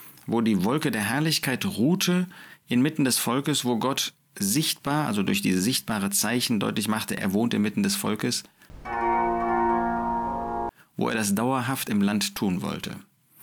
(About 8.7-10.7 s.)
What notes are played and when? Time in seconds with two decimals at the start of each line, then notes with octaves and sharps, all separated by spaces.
8.85 A#2 F#4
8.93 F4
9.01 F#4
9.13 F3
9.40 A#2 F#4
9.49 F4
9.57 F#4
9.69 F3 A#3
9.96 F#2
10.25 C#3 F3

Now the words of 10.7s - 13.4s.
wo er das dauerhaft im Land tun wollte.